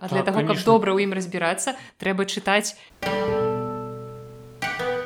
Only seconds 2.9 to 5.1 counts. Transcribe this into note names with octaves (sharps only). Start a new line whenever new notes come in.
G3 G4 A4 D5
B2 A4
G4 F#5
B3